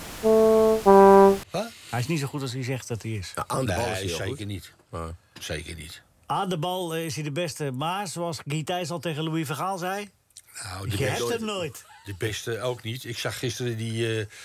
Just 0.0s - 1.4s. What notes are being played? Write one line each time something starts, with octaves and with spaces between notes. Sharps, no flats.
A3
G3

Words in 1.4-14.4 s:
Wat? Hij is niet zo goed als hij zegt dat hij is. Aan de bal is hij zeker goed. niet. Maar- Zeker niet. Aan de bal eh, is hij de beste. Maar zoals Guy Thijs al tegen Louis Vergaal zei... Nou, de Je beste- hebt hem nooit. De beste ook niet. Ik zag gisteren die, eh